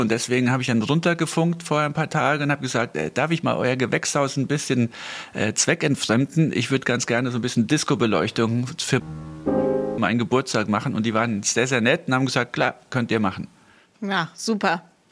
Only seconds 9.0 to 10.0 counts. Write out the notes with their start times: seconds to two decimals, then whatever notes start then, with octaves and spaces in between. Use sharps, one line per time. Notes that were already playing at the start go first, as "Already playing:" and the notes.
Already playing: D#2
9.46 D#3 G#3 C4 D#4 G4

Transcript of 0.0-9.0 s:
und deswegen habe ich dann runtergefunkt vor ein paar Tagen und habe gesagt, äh, darf ich mal euer Gewächshaus ein bisschen äh, zweckentfremden? Ich würde ganz gerne so ein bisschen Disco-Beleuchtung für